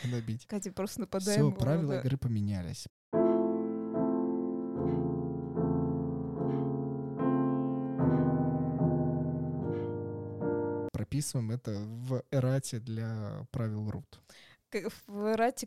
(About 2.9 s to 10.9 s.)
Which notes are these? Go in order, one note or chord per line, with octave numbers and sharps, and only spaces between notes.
A#2 F3 A3 C4 E4
A#2 F3 A3 C4 E4
E2 C#3 F3 A3 C4
E2 C#3 F3 A3 C4
C#3 F3 A3 C4
C#3 F3 A3 C4
F2 C3 D#3 G#3 B3
F2 C3 D#3 G#3 B3
G#2 F3 A#3 D4
G#2 F3 A#3 D4